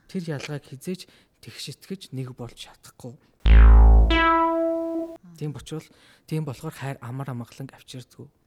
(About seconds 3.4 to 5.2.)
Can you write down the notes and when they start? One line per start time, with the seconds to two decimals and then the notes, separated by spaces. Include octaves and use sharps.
3.45 A1
4.10 E4